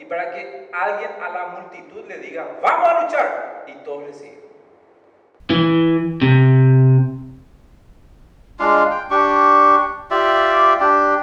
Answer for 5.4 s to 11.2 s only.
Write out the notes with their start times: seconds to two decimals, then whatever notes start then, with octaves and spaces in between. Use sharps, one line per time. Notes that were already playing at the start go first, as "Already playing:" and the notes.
5.50 E3
6.22 C3
8.59 G#3 D4 F4 F5
8.91 G5
9.10 D4 G4 C#6
10.11 F4 G4 D5 E5
10.80 D4 G4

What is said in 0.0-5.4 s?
para que alguien a la multitud le diga, vamos a luchar y todos le siguen.